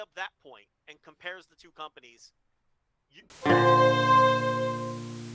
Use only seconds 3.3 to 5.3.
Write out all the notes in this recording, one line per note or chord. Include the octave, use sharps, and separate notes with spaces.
A#2 D3 C5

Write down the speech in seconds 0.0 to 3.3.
up that point and compares the two companies, you,